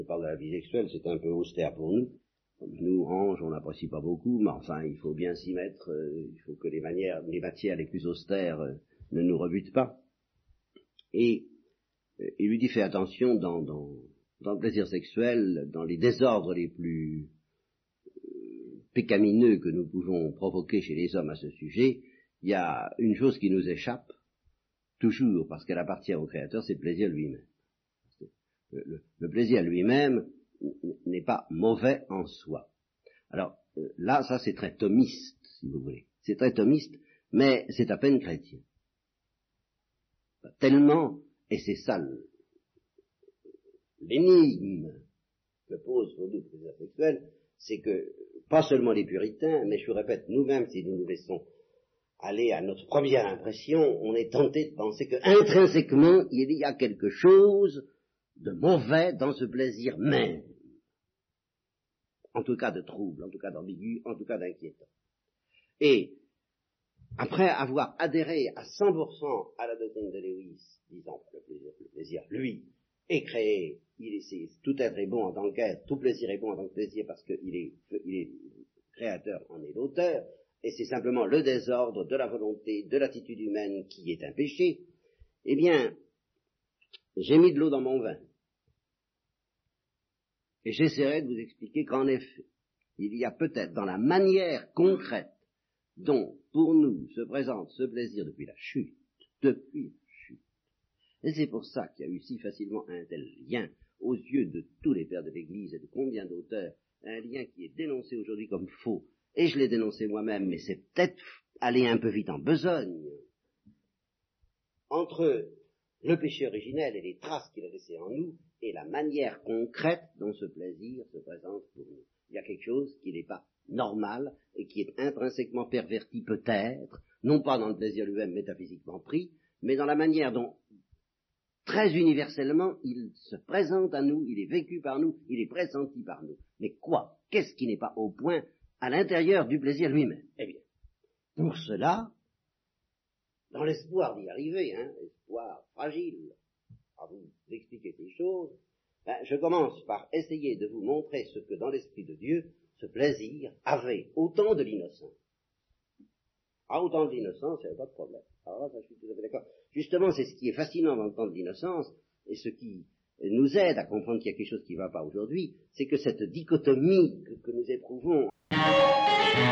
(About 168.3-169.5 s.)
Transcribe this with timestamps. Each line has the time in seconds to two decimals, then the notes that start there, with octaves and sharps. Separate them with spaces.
168.52 D#3
168.66 C#5
168.81 G#5
169.07 G#4
169.20 A4
169.35 B2